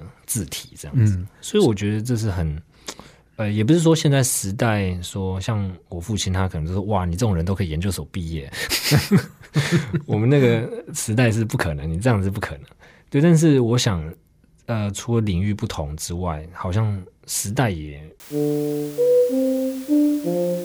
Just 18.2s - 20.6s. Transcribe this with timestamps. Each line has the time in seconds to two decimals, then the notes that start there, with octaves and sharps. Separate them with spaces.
18.32 D3
18.98 B4
19.31 C4
19.89 D4
20.25 F3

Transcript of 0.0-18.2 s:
字体这样子，嗯。所以我觉得这是很，呃，也不是说现在时代说像我父亲他可能就说哇，你这种人都可以研究所毕业，我们那个时代是不可能，你这样是不可能。对，但是我想，呃，除了领域不同之外，好像时代也